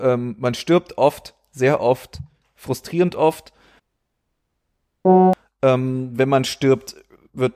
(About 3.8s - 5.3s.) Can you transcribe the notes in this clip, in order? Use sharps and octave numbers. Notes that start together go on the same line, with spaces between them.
F#3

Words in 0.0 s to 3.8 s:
ähm, man stirbt oft, sehr oft, frustrierend oft.